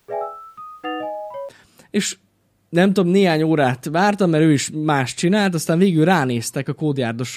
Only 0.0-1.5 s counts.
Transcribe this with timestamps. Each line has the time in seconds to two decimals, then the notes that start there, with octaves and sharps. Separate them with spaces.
0.08 G#4 B4 D5 E5 G5 G#5
0.21 E6
0.57 D#6
0.84 D#4 B4 F#5 D#6 A6 F7
1.00 D#5 G#5
1.30 C#5 B5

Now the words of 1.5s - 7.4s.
és nem tudom, néhány órát vártam, mert ő is más csinált, aztán végül ránéztek a kódjárdos